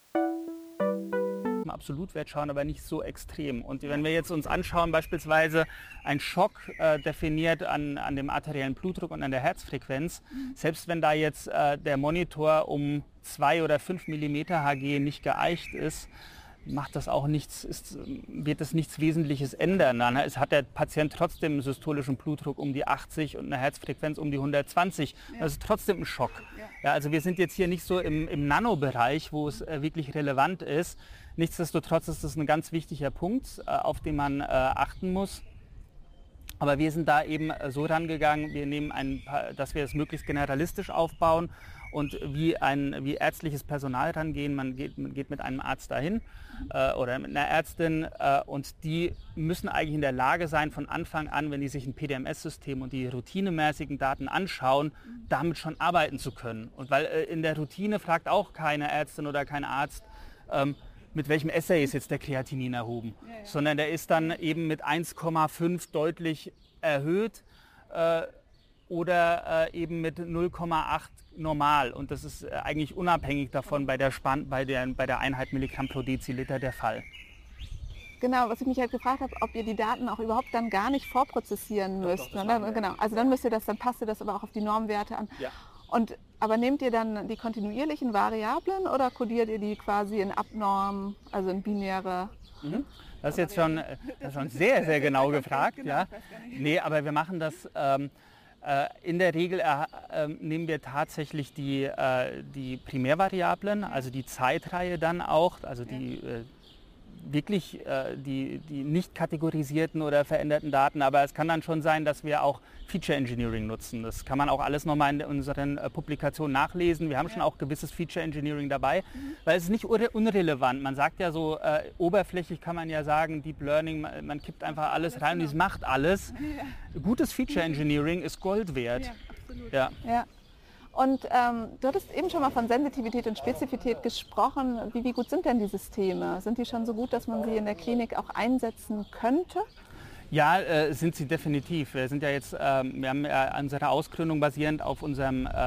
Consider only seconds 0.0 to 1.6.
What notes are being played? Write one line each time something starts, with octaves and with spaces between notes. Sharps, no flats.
E4 D5 F#5
E4
G3 B4 D5
G3 B4
B3 A4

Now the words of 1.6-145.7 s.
den Absolutwert schauen, aber nicht so extrem. Und wenn wir jetzt uns anschauen, beispielsweise ein Schock äh, definiert an, an dem arteriellen Blutdruck und an der Herzfrequenz, mhm. selbst wenn da jetzt äh, der Monitor um zwei oder fünf Millimeter Hg nicht geeicht ist, macht das auch nichts, ist, wird das nichts Wesentliches ändern. Dann es hat der Patient trotzdem einen systolischen Blutdruck um die 80 und eine Herzfrequenz um die 120. Ja. Das ist trotzdem ein Schock. Ja. ja. also wir sind jetzt hier nicht so im, im Nanobereich, wo es äh, wirklich relevant ist. Nichtsdestotrotz ist das ein ganz wichtiger Punkt, äh, auf den man äh, achten muss. Aber wir sind da eben so rangegangen, wir nehmen ein dass wir es möglichst generalistisch aufbauen und wie ein wie ärztliches Personal rangehen. Man geht, man geht mit einem Arzt dahin äh, oder mit einer Ärztin äh, und die müssen eigentlich in der Lage sein, von Anfang an, wenn die sich ein PDMS-System und die routinemäßigen Daten anschauen, damit schon arbeiten zu können. Und weil äh, in der Routine fragt auch keine Ärztin oder kein Arzt, ähm, mit welchem Essay ist jetzt der Kreatinin erhoben, ja, ja. sondern der ist dann eben mit 1,5 deutlich erhöht äh, oder äh, eben mit 0,8 normal. Und das ist äh, eigentlich unabhängig davon bei der, Span bei der, bei der Einheit Milligramm pro Deziliter der Fall. Genau, was ich mich halt gefragt habe, ob ihr die Daten auch überhaupt dann gar nicht vorprozessieren müsst. Doch, doch, genau, also dann müsst ihr das, dann passt ihr das aber auch auf die Normwerte an. Ja. Und, aber nehmt ihr dann die kontinuierlichen Variablen oder kodiert ihr die quasi in Abnorm, also in binäre? Mhm. Das ist jetzt schon, das ist schon sehr, sehr genau gefragt. genau, ja. Nee, aber wir machen das ähm, äh, in der Regel äh, nehmen wir tatsächlich die, äh, die Primärvariablen, also die Zeitreihe dann auch, also die äh, wirklich äh, die, die nicht kategorisierten oder veränderten Daten, aber es kann dann schon sein, dass wir auch Feature Engineering nutzen. Das kann man auch alles nochmal in unseren äh, Publikationen nachlesen. Wir haben ja. schon auch gewisses Feature Engineering dabei, mhm. weil es ist nicht unrelevant. Man sagt ja so, äh, oberflächlich kann man ja sagen, Deep Learning, man, man kippt einfach alles, alles rein und es macht alles. Ja. Gutes Feature Engineering ist Gold wert. Ja, absolut. Ja. Und ähm, du hattest eben schon mal von Sensitivität und Spezifität gesprochen. Wie, wie gut sind denn die Systeme? Sind die schon so gut, dass man sie in der Klinik auch einsetzen könnte? Ja, äh, sind sie definitiv. Wir sind ja jetzt, ähm, wir haben ja unsere Ausgründung basierend auf unserem äh,